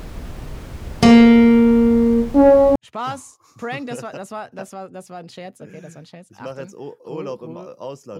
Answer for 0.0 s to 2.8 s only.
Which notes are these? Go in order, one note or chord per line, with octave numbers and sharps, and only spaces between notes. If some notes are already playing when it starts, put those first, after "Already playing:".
A#3
C#4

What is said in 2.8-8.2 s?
Spaß, Prank, das war, das war, das war, das war ein Scherz, okay, das war ein Scherz. Ich mache jetzt Ur- Urlaub im Ur- Ausland.